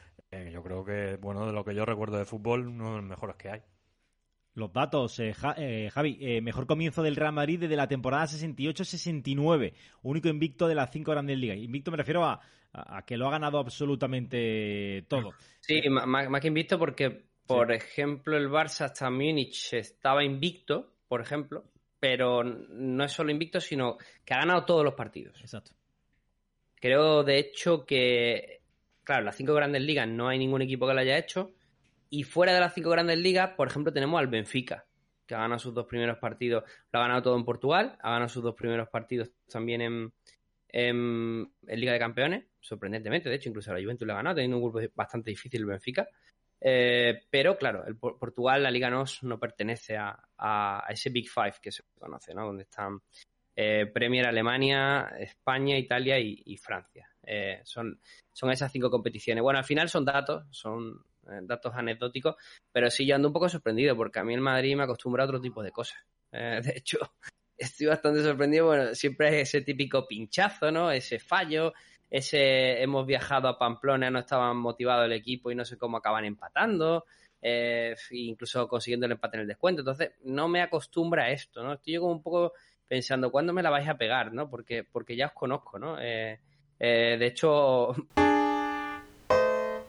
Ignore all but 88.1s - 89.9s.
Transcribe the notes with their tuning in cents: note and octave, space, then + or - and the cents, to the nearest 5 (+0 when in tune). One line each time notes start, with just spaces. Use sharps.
D4 +0 G#4 +0
A3 +0 C5 -30 D#5 +0